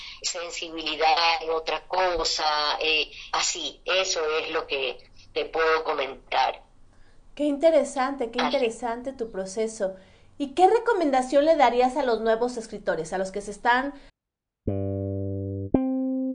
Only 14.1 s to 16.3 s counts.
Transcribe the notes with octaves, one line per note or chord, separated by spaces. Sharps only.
G2
C4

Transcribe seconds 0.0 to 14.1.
sensibilidad en otra cosa, eh, así, eso es lo que te puedo comentar. Qué interesante, qué interesante tu proceso. ¿Y qué recomendación le darías a los nuevos escritores, a los que se están